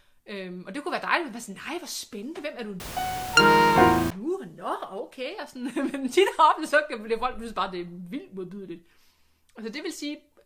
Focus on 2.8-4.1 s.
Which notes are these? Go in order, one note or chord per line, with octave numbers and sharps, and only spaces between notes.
F#5
D#3 F3 G#3 A#4 F6
E2 A2 F4 F#4 C5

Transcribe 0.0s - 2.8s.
Øhm, og det kunne være dejligt, at man sådan, nej, hvor spændende, hvem er du